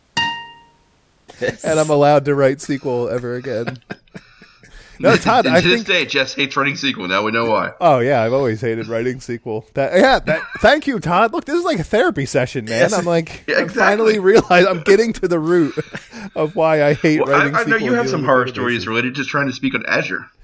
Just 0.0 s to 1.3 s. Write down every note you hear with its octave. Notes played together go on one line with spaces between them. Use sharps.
A#5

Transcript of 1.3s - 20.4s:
and I'm allowed to write SQL ever again. No, Todd, to I this think. day, Jess hates running SQL. Now we know why. Oh yeah, I've always hated writing SQL. That yeah, that. Thank you, Todd. Look, this is like a therapy session, man. Yes. I'm like, Yeah, I'm finally realized I'm getting to the root of why I hate Well, writing I, I know you have some horror stories related to trying to speak on Azure